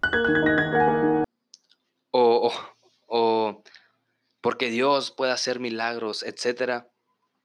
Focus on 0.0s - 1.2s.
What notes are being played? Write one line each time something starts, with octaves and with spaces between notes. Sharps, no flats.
F#6
A#3 G#6
D#3 F#6
G#6
D#4 A#6
D#3 G#6
A#3 F#5
G#5
A#3
D#3